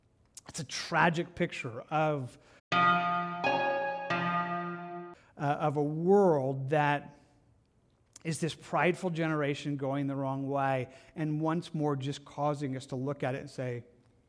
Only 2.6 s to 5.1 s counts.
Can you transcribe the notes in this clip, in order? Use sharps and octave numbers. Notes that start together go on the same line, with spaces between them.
F3
C#5 G#5
F3